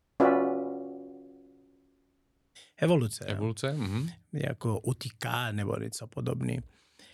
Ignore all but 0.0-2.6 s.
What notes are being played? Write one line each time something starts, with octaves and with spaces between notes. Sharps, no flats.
C#4 F4 F#4 B4 D5 E5